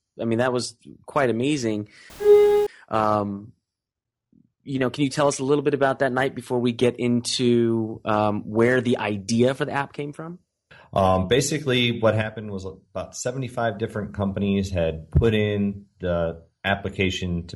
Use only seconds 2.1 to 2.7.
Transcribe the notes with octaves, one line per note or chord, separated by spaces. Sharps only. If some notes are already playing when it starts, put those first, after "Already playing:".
G#4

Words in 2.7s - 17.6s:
Um, you know, can you tell us a little bit about that night before we get into um, where the idea for the app came from? Um, basically, what happened was about 75 different companies had put in the application to